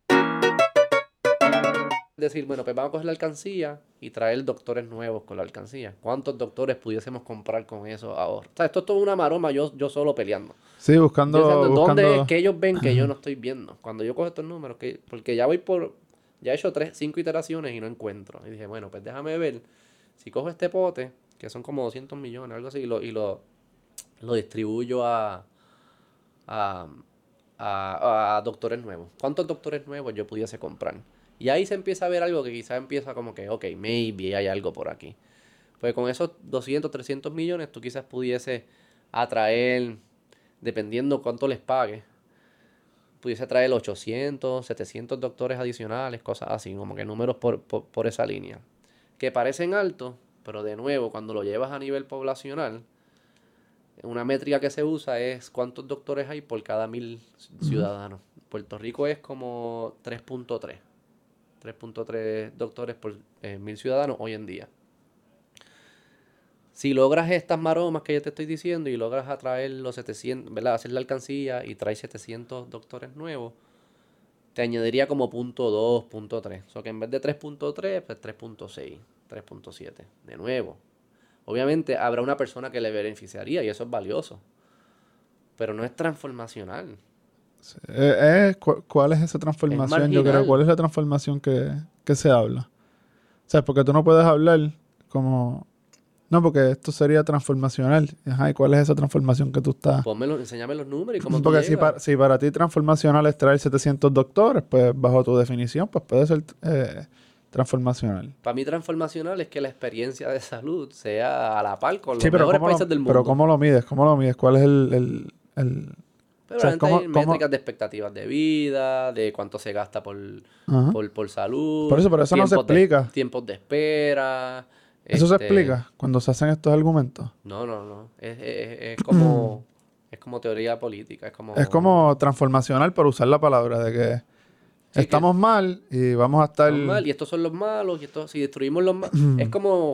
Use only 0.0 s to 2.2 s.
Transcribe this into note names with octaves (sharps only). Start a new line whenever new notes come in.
E3 A#3 C#4 F#4 A#4
F#4 A#4
C#5 E5
B4 D5
A#4 C#5
B4 D5
D3 A#3 C#4 C#5 E5
E5 G5
C#5 E5
A#4 C#5
F#5 A#5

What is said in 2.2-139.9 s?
decir, bueno, pues vamos a coger la alcancía y traer doctores nuevos con la alcancía. ¿Cuántos doctores pudiésemos comprar con eso ahora? O sea, esto es toda una maroma yo, yo solo peleando. Sí, buscando, ¿Dónde es que ellos ven que yo no estoy viendo? Cuando yo cojo estos números, que, porque ya voy por, ya he hecho tres, cinco iteraciones y no encuentro. Y dije, bueno, pues déjame ver, si cojo este pote, que son como 200 millones, algo así, y lo, y lo, lo distribuyo a, a, a, a doctores nuevos. ¿Cuántos doctores nuevos yo pudiese comprar? Y ahí se empieza a ver algo que quizás empieza como que, ok, maybe hay algo por aquí. Pues con esos 200, 300 millones tú quizás pudiese atraer, dependiendo cuánto les pague, pudiese atraer 800, 700 doctores adicionales, cosas así, como que números por, por esa línea. Que parecen altos, pero de nuevo, cuando lo llevas a nivel poblacional, una métrica que se usa es cuántos doctores hay por cada mil ciudadanos. Puerto Rico es como 3.3. 3.3 doctores por eh, mil ciudadanos hoy en día. Si logras estas maromas que yo te estoy diciendo y logras atraer los 700, ¿verdad? Hacer la alcancía y traes 700 doctores nuevos, te añadiría como punto 2, punto 3. O sea que en vez de 3.3, pues 3.6, 3.7. De nuevo. Obviamente habrá una persona que le beneficiaría y eso es valioso. Pero no es transformacional. Eh, eh, ¿Cuál es esa transformación? Yo creo, ¿cuál es la transformación que, se habla? O sea, porque tú no puedes hablar como... No, porque esto sería transformacional. Ajá, ¿y cuál es esa transformación que tú estás...? Pónmelo, enséñame los números y cómo Porque si para, si para ti transformacional es traer 700 doctores, pues bajo tu definición, pues puede ser eh, transformacional. Para mí transformacional es que la experiencia de salud sea a la par con los mejores países del mundo. Pero ¿cómo lo mides? ¿Cómo lo mides? ¿Cuál es el pero hay métricas de expectativas de vida, de cuánto se gasta por, por, salud. Por eso, pero eso no se explica. tiempos de espera. ¿Eso se este explica cuando se hacen estos argumentos? No, no, no. Es, es, como, es como teoría política. Es como, es como transformacional por usar la palabra de que estamos mal y vamos a estar... mal y estos son los malos y esto, si destruimos los malos... es como